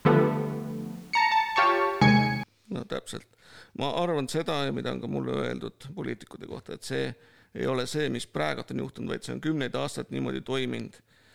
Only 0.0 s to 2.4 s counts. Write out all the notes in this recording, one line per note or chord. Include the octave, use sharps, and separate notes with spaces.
D3 F3 G3 A3 B3
A5 A#5 C#7
A5
F4 G4 C#5 A5 C#6
D#2 C3 G#3 G#5 G#6 C#7